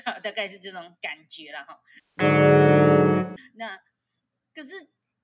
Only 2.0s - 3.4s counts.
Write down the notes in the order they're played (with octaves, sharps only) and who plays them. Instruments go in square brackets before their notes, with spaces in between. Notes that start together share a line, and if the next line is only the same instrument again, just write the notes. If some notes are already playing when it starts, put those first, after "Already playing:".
[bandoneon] G#2 [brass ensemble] D3 [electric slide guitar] F#3 [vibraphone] G#4 D5